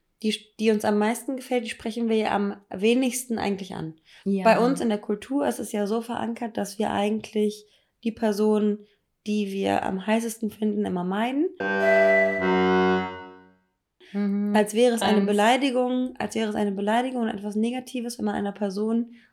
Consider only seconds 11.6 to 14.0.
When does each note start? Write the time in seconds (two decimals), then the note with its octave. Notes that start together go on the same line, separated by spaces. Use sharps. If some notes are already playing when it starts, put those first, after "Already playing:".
Already playing: G2
11.80 E5
12.40 F#2